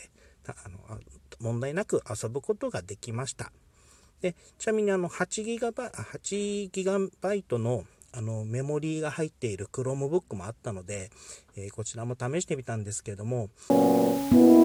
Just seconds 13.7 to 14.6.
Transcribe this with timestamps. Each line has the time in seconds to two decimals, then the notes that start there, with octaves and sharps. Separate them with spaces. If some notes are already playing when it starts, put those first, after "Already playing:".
Already playing: A#2 F#3 B3 C#4
14.31 B2 A#3 B3 E4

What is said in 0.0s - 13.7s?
えー、あの、問題なく遊ぶことができました。で、ちなみにあの、8ギガバ、8ギガバイトのあの、メモリーが入っている Chromebook もあったので、えー、こちらも試してみたんですけれども、